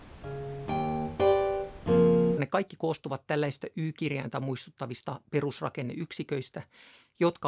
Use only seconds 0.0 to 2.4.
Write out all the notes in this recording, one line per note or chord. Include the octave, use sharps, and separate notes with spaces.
C#3
D#2 G5
G4 B4 C5 D5 G5
C#3 F3 A#3 C4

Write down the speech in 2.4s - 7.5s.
ne kaikki koostuvat tällaista Y-kirjainta muistuttavista perusrakenneyksiköistä, jotka